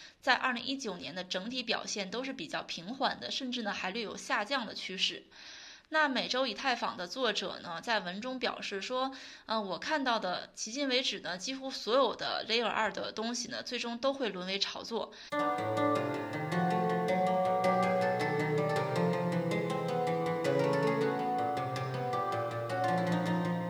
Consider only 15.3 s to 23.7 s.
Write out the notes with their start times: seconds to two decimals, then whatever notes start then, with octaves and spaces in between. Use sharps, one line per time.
15.32 D4
15.39 B3 D#4
15.58 A2 E4
15.77 D4
15.95 C3 F4
16.14 C3
16.33 D#3
16.52 F3 F#4
16.70 A3
16.89 F3
17.08 F#3
17.26 A#3
17.45 B2
17.64 F#3 G4
17.82 B2 G#4
18.01 B2 A4
18.20 D#3 A4
18.39 D#3
18.58 G3
18.69 A4
18.76 C3 A#4
18.96 F3
19.13 F3
19.32 E3
19.51 G#3
19.70 C4
19.88 B3
20.07 E3
20.26 E3
20.44 C#3 B4
20.59 A3 A#4
20.73 A4
20.83 A3 G#4
21.01 B3 F#4
21.19 B3
21.38 A#2
21.57 C3
21.76 C3
21.94 B3
22.13 A#2 G4
22.32 A#2
22.51 A#2
22.69 C#4 F#4
22.84 F3 F4
22.98 E4
23.07 F3
23.12 D#4
23.26 F3 D#4
23.45 F3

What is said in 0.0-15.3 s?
在二零一九年的整体表现都是比较平缓的，甚至呢还略有下降的趋势。那每周以太坊的作者呢，在文中表示说，嗯，我看到的迄今为止呢，几乎所有的 Layer 二的东西呢，最终都会沦为炒作。